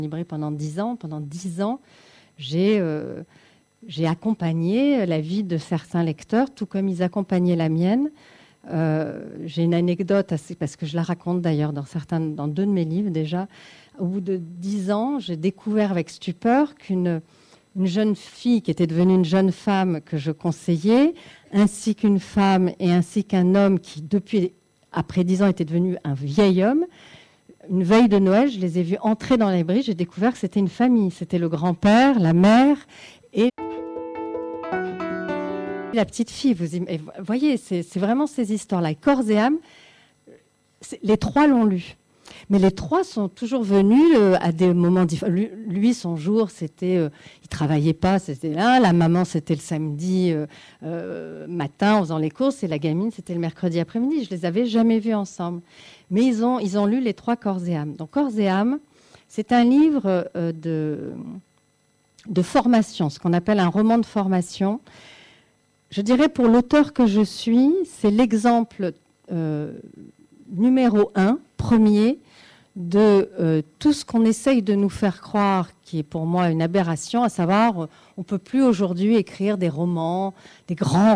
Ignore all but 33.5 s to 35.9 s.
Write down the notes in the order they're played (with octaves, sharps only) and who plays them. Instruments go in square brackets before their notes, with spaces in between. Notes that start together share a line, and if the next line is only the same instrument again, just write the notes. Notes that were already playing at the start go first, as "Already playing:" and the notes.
[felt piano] E4 [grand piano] A4
[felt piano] B4
B4
[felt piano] E4 [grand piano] A4
[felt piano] B4
B4
[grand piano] E4
[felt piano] F#3 [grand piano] F#4
[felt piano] F#3
[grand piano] E4
[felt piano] F#3
[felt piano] F#3 [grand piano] D4
[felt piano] G4
G4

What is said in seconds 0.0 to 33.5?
librairie pendant dix ans, pendant dix ans, j'ai... Euh, j'ai accompagné la vie de certains lecteurs, tout comme ils accompagnaient la mienne. Euh, j'ai une anecdote parce que je la raconte d'ailleurs dans certains, dans deux de mes livres déjà. Au bout de dix ans, j'ai découvert avec stupeur qu'une une jeune fille qui était devenue une jeune femme que je conseillais, ainsi qu'une femme et ainsi qu'un homme qui, depuis après dix ans, était devenu un vieil homme. Une veille de Noël, je les ai vus entrer dans les bris. J'ai découvert que c'était une famille. C'était le grand-père, la mère et